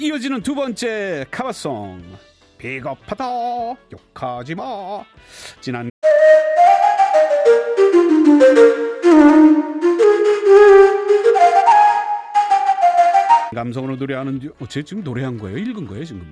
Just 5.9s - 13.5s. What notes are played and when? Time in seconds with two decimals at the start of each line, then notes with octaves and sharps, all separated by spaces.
6.04 D#5
6.11 D5
6.19 D#5
6.57 F5
6.67 G5
6.82 G#5
6.98 G5
7.14 D#5
7.30 D5
7.45 A#4
7.77 G4
7.93 F4
8.09 D#4
8.25 D4
8.40 C5
8.56 A#4
9.03 F4
9.12 D#4
9.20 D4
9.30 D#4
9.82 F4
9.99 A#4
10.03 G#4
10.25 G#4
10.46 G4
10.57 G#4
10.69 G4
11.08 G#4
11.24 A#4
11.35 G5
11.40 F5
11.55 G5
11.67 A#5
11.72 G#5
12.35 G#5
12.50 G5
12.66 G5
12.82 F5
12.98 F5
13.14 G5
13.29 A#5